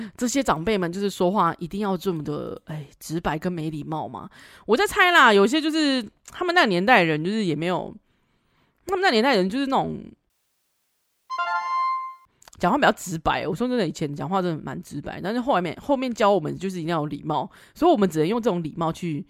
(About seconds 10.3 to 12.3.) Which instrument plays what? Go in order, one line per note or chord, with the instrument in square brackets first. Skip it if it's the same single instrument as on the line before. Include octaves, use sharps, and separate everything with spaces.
[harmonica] C6
F5
A5
C6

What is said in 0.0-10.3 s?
这些长辈们就是说话一定要这么的哎直白跟没礼貌嘛。我在猜啦，有些就是他们那个年代人，就是也没有他们那年代人就是那种